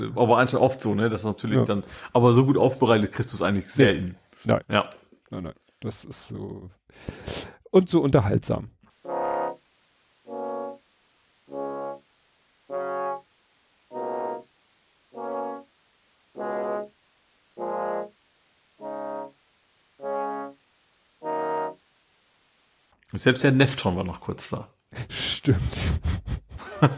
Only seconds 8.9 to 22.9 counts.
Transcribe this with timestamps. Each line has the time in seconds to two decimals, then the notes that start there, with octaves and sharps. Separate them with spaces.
9.05 C#3 F3 B3 D#4
10.27 B2 A#3 C#4
11.49 C#2 C#3 G#3 C#4
12.70 C#3 F#3 C#4
13.92 C#2 B2 A#3 D#4
15.14 B2 A#3 C#4
16.36 C#2 B2 G#3
17.58 A#2 F3 G#3
18.80 C#3 G#3 D#4
20.02 C#3 G#3 C#4
21.23 F#2 D#3 A#3 D#4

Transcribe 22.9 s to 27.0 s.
Selbst der Neftron war noch kurz da. Stimmt.